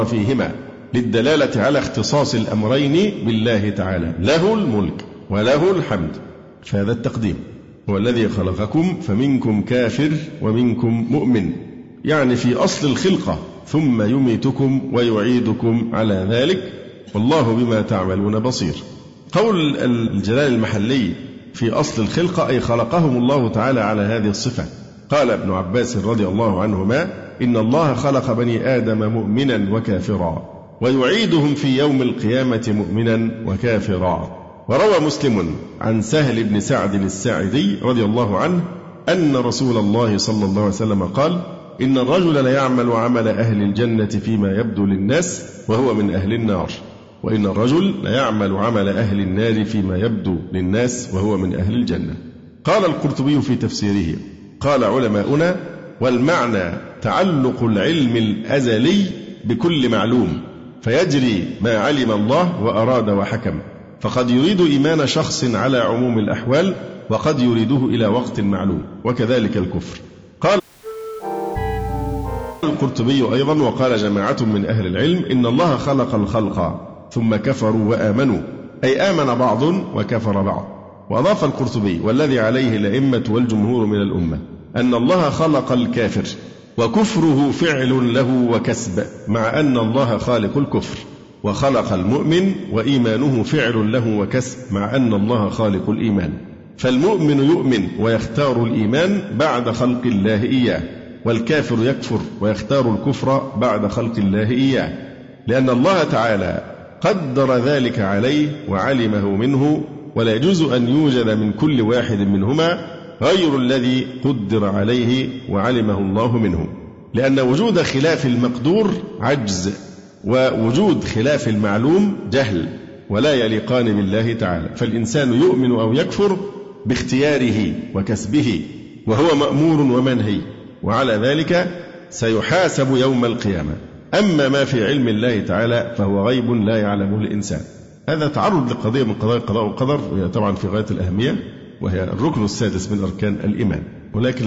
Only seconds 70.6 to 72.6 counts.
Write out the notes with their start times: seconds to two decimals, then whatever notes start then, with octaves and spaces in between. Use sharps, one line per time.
70.84 A4
71.22 E3 G3 F4 A4 A#4 G5
71.56 A#1 F#2 A4 G#5 B5
71.89 G#2 C#3 D4
72.25 C3 B3 A4 A#4 C5 D#5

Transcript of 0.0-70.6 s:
فيهما للدلالة على اختصاص الأمرين بالله تعالى. له الملك وله الحمد. فهذا التقديم. هو الذي خلقكم فمنكم كافر ومنكم مؤمن. يعني في أصل الخلقة ثم يميتكم ويعيدكم على ذلك والله بما تعملون بصير. قول الجلال المحلي في أصل الخلقة أي خلقهم الله تعالى على هذه الصفة. قال ابن عباس رضي الله عنهما إن الله خلق بني آدم مؤمنا وكافرا ويعيدهم في يوم القيامة مؤمنا وكافرا. وروى مسلم عن سهل بن سعد الساعدي رضي الله عنه أن رسول الله صلى الله عليه وسلم قال إن الرجل ليعمل عمل أهل الجنة فيما يبدو للناس وهو من أهل النار وإن الرجل ليعمل عمل أهل النار فيما يبدو للناس وهو من أهل الجنة. قال القرطبي في تفسيره قال علماؤنا والمعنى تعلق العلم الأزلي بكل معلوم فيجري ما علم الله وأراد وحكم. فقد يريد إيمان شخص على عموم الأحوال وقد يريده إلى وقت معلوم وكذلك الكفر. قال